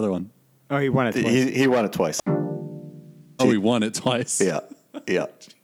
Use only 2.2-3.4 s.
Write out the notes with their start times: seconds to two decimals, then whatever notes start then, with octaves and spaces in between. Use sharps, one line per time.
2.26 D3 D#3 F3 G3 A#3 D4